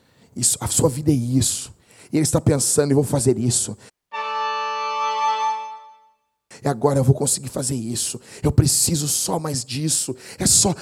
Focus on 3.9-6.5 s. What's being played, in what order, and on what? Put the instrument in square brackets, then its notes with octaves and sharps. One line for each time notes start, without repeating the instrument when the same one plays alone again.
[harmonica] A3 D5 A5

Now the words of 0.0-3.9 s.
Isso, a sua vida é isso. E ele está pensando, eu vou fazer isso.